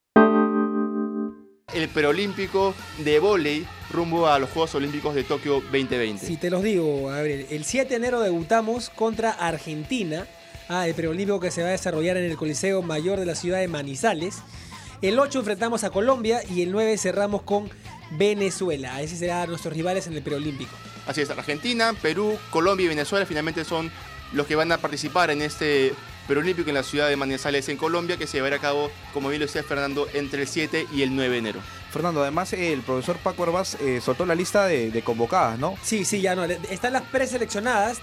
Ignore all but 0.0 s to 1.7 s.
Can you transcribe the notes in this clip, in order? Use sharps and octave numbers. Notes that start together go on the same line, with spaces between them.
A3 D4 G4 C6 D#6 G6